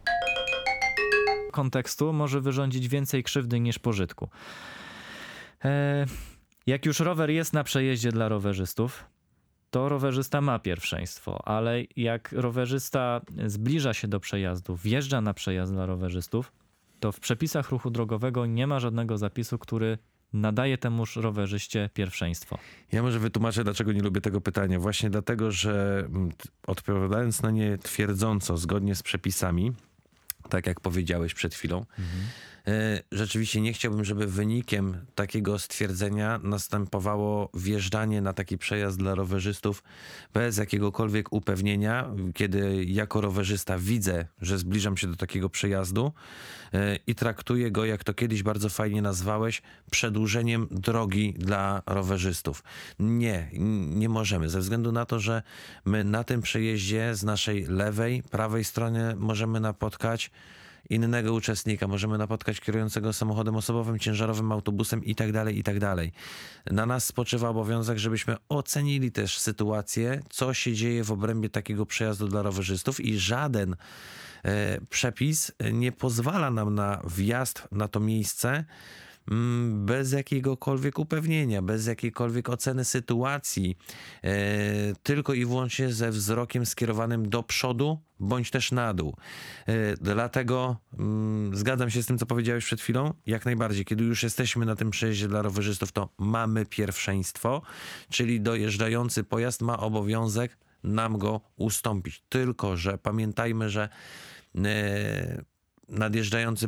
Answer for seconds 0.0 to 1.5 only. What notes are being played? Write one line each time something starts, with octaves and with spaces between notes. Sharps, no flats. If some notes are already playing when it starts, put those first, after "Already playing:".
F5 G#6
C5
D#7
C5
D#7
C5
G5 C#7
G5 C7
G#4 A#6
G#4 G#6
G5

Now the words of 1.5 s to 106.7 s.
kontekstu może wyrządzić więcej krzywdy niż pożytku. Jak już rower jest na przejeździe dla rowerzystów, to rowerzysta ma pierwszeństwo, ale jak rowerzysta zbliża się do przejazdu, wjeżdża na przejazd dla rowerzystów, to w przepisach ruchu drogowego nie ma żadnego zapisu, który nadaje temuż rowerzyście pierwszeństwo. Ja może wytłumaczę, dlaczego nie lubię tego pytania. Właśnie dlatego, że mm, odpowiadając na nie twierdząco, zgodnie z przepisami, tak jak powiedziałeś przed chwilą. E, Rzeczywiście nie chciałbym, żeby wynikiem takiego stwierdzenia następowało wjeżdżanie na taki przejazd dla rowerzystów bez jakiegokolwiek upewnienia, kiedy jako rowerzysta widzę, że zbliżam się do takiego przejazdu e, i traktuję go, jak to kiedyś bardzo fajnie nazwałeś, przedłużeniem drogi dla rowerzystów. Nie, nie możemy, ze względu na to, że my na tym przejeździe z naszej lewej, prawej strony możemy napotkać innego uczestnika, możemy napotkać kierującego samochodem osobowym, ciężarowym, autobusem i tak dalej, i tak. Na nas spoczywa obowiązek, żebyśmy ocenili też sytuację, co się dzieje w obrębie takiego przejazdu dla rowerzystów i żaden e, przepis nie pozwala nam na wjazd na to miejsce bez jakiegokolwiek upewnienia, bez jakiejkolwiek oceny sytuacji, e, tylko i wyłącznie ze wzrokiem skierowanym do przodu bądź też na dół. E, dlatego mm, zgadzam się z tym, co powiedziałeś przed chwilą. Jak najbardziej, kiedy już jesteśmy na tym przejeździe dla rowerzystów, to mamy pierwszeństwo, czyli dojeżdżający pojazd ma obowiązek nam go ustąpić. Tylko, że pamiętajmy, że e, nadjeżdżający